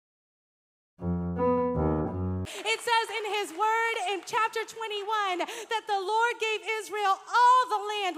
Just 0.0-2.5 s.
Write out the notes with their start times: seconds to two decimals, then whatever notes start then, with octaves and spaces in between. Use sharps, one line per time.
1.00 F2
1.37 B3
1.75 D#2
2.08 F#2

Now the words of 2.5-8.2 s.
It says in his word in chapter 21 that the Lord gave Israel all the land